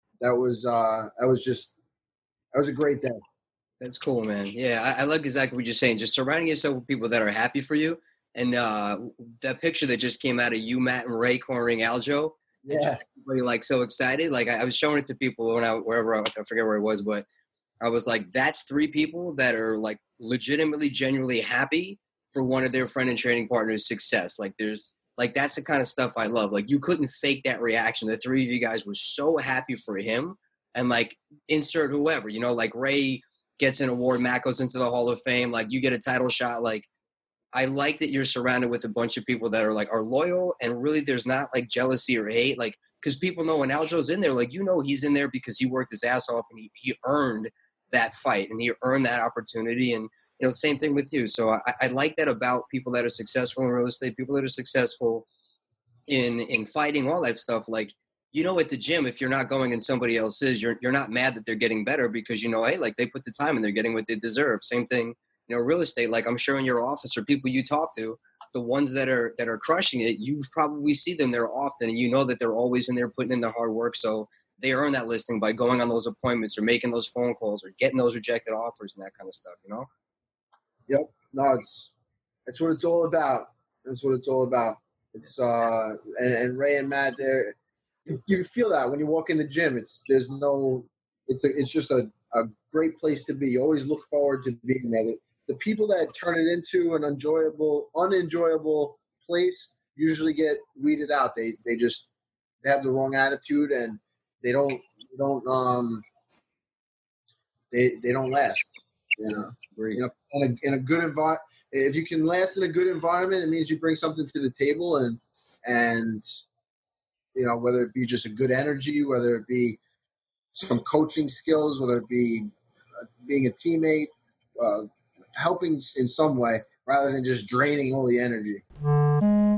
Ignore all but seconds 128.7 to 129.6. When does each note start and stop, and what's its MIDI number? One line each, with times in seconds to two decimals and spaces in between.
128.78 129.21 50
129.21 129.54 56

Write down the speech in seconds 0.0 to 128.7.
that was uh, that was just that was a great day. That's cool, man. Yeah, I, I like exactly what you're saying. Just surrounding yourself with people that are happy for you. And uh, that picture that just came out of you, Matt, and Ray cornering Aljo yeah. everybody like so excited. Like I, I, was showing it to people when I wherever I, I forget where it was, but I was like, that's three people that are like legitimately, genuinely happy for one of their friend and training partners' success. Like there's like that's the kind of stuff I love. Like you couldn't fake that reaction. The three of you guys were so happy for him, and like insert whoever, you know, like Ray gets an award, Matt goes into the Hall of Fame, like you get a title shot, like I like that you're surrounded with a bunch of people that are like are loyal and really there's not like jealousy or hate like because people know when Aljo's in there like you know he's in there because he worked his ass off and he, he earned that fight and he earned that opportunity and you know same thing with you so I, I like that about people that are successful in real estate people that are successful in in fighting all that stuff like you know, at the gym, if you're not going and somebody else is, you're you're not mad that they're getting better because you know, hey, like they put the time and they're getting what they deserve. Same thing, know, real estate. Like I'm sure in your office or people you talk to, the ones that are that are crushing it, you probably see them there often, and you know that they're always in there putting in the hard work. So they earn that listing by going on those appointments or making those phone calls or getting those rejected offers and that kind of stuff. You know. Yep. No, it's that's what it's all about. That's what it's all about. It's uh and, and Ray and Matt there you, you feel that when you walk in the gym. It's there's no it's a, it's just a, a great place to be. You always look forward to being there. The, people that turn it into an enjoyable, unenjoyable place usually get weeded out. They they just they have the wrong attitude and they don't they don't um they they don't last. You know, you know in a, in a good environment. If you can last in a good environment, it means you bring something to the table and and you know whether it be just a good energy, whether it be some coaching skills, whether it be uh, being a teammate, uh, helping in some way rather than just draining all the energy.